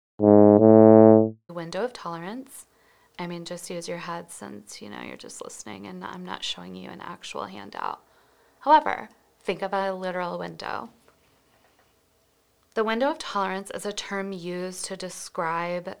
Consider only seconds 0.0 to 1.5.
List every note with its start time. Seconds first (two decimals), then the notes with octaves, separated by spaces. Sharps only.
0.21 G#2
0.59 A2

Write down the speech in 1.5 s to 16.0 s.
window of tolerance. I mean, just use your head since you know you're just listening and I'm not showing you an actual handout. However, think of a literal window. The window of tolerance is a term used to describe